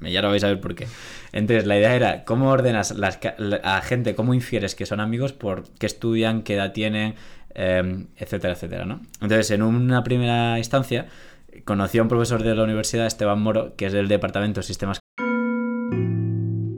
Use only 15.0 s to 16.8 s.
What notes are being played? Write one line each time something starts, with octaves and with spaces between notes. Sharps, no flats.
A#3 C4 B4 B5 F6 C#7
A2 F3 C4 E4 F#4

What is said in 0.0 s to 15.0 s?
Ya lo vais a ver por qué. Entonces, la idea era cómo ordenas a gente, cómo infieres que son amigos por qué estudian, qué edad tienen, em, etcétera, etcétera, ¿no? Entonces, en una primera instancia, conocí a un profesor de la universidad, Esteban Moro, que es del departamento de sistemas